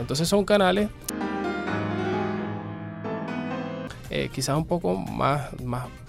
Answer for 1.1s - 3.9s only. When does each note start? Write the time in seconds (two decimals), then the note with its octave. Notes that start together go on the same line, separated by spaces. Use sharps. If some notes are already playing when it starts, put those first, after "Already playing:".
Already playing: D#2 D#3 G#3 C4
1.21 G3 G4
1.44 F4
1.66 G#1 G#2 E3 F#3 G#3 C#4 F#4
1.91 F4
1.98 F#4
2.05 G4
2.13 G#3 G#4
2.36 A1 G#2 E3
3.04 G#1 G#2 E3 G3 A3 A4
3.28 B3 B4
3.50 C4 C5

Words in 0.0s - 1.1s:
Entonces son canales